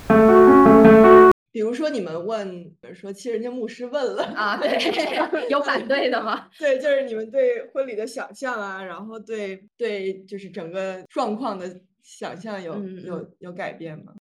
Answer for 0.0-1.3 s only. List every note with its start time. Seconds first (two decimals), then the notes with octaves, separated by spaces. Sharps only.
0.10 A3
0.28 F#4
0.47 C#4
0.66 A3
0.84 A3
1.04 F#4